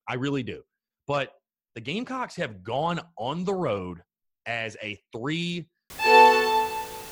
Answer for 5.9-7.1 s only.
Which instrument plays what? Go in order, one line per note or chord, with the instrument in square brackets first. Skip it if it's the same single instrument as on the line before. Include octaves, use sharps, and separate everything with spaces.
[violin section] B3 F#4 A4 A5